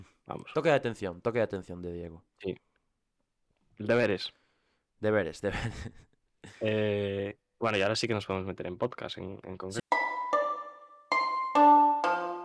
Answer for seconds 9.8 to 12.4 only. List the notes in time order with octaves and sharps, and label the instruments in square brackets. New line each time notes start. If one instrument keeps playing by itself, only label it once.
[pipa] B5
D5
C6
D4
F3